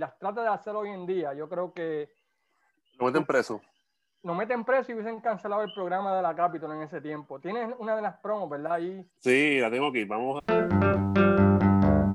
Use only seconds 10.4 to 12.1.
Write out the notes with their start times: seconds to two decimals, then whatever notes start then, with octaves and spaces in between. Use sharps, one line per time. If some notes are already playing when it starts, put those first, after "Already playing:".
10.49 F3 A3
10.71 G2
10.82 G3
10.94 G2
11.16 F3 G3
11.37 G2
11.61 G2
11.82 D2